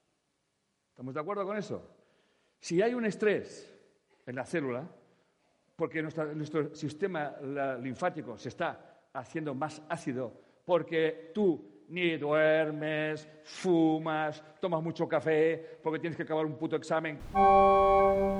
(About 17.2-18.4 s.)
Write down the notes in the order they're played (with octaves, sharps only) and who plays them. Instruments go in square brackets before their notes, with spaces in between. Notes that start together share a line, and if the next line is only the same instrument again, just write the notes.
[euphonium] G3 [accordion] G5 C#6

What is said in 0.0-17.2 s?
¿Estamos de acuerdo con eso? Si hay un estrés en la célula, porque nuestro sistema linfático se está haciendo más ácido, porque tú ni duermes, fumas, tomas mucho café porque tienes que acabar un puto examen